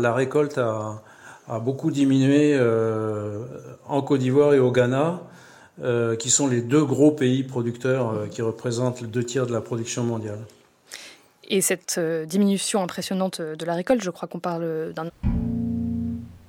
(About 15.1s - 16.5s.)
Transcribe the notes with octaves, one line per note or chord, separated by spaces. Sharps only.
F2 A#2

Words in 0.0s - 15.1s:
la récolte a a beaucoup diminué euh, en Côte d'Ivoire et au Ghana, euh, qui sont les deux gros pays producteurs euh, qui représentent les deux tiers de la production mondiale. Et cette diminution impressionnante de la récolte, je crois qu'on parle d'un